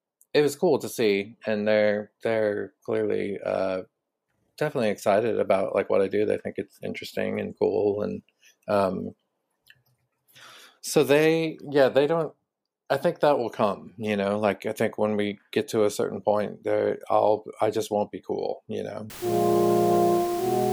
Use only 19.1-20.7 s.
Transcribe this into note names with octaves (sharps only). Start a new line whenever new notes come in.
A#2 F3 G#3 F4
B2 G#3 F#4